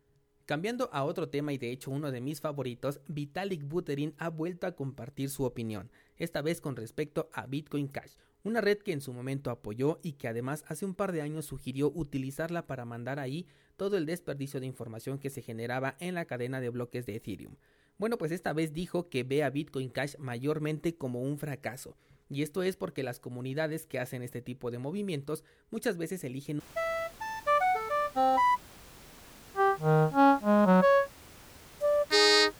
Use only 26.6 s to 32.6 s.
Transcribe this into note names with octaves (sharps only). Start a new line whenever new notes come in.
E5
A5
D5
F#5
A4
D5
C4
B5
G4
D#3
C#4
G#3
F#3
C#5
D5
D#4 G#4